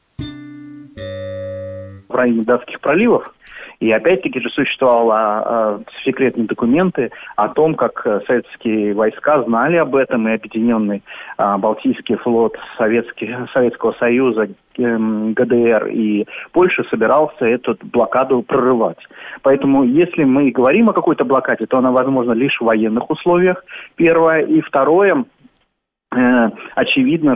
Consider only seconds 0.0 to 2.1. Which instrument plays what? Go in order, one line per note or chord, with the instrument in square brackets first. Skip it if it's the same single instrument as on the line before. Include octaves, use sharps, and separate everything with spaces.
[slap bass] C3 D4
[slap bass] G2 [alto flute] C#5